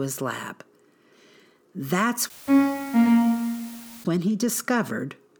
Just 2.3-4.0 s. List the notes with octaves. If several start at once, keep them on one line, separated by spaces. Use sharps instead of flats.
C#4
A#3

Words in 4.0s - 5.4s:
when he discovered,